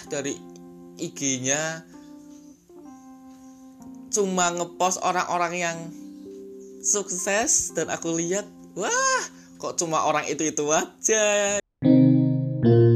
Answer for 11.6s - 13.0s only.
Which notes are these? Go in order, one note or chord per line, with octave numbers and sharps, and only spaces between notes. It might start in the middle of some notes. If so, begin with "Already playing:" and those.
C3 D#3 C4 D#4
A#2 A#3 F4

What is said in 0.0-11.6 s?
dari IG-nya cuma ngepost orang-orang yang sukses dan aku lihat wah kok cuma orang itu itu aja